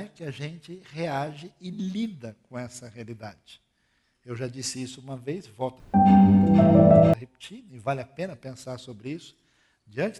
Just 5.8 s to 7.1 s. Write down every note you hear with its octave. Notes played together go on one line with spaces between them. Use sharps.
G2 G5
G2
G2
E3
A2 E5
A2 D5
E3 E5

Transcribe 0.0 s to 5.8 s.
é que a gente reage e lida com essa realidade. Eu já disse isso uma vez, volto